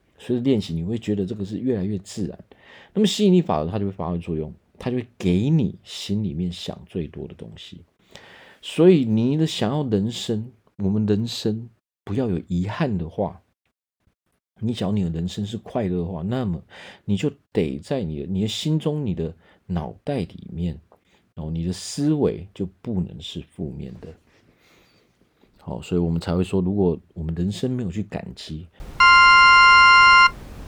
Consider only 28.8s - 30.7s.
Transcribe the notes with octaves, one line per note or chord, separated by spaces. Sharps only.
C6 F6